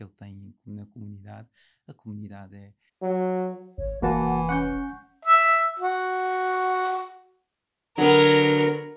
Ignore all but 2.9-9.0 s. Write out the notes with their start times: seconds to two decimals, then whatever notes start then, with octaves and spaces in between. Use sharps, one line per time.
3.02 F#3
3.78 G#1 C#5
4.02 F1 E3 A#3 F#4 F#5 A5
4.49 C#4 F#5 C#6 G6
5.25 E5
5.79 F#4
7.98 D3 F#3 B3 A#4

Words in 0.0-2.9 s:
ele tem na comunidade, a comunidade é,